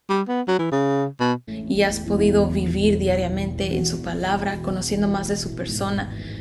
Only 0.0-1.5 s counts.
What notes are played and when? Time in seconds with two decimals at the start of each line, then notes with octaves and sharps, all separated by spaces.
0.10 G3
0.28 B3
0.48 F#3
0.59 E3
0.72 C#3
1.20 B2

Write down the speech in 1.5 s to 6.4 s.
y has podido vivir diariamente en su palabra, conociendo más de su persona,